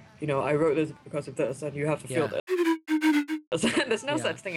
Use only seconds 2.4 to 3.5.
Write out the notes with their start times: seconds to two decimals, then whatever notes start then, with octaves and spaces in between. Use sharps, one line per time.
2.49 F#4
2.57 F4
2.64 E4
2.89 D#4
3.02 D#4
3.13 D4
3.28 D#4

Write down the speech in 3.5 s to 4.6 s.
this. There's no Yeah. such thing.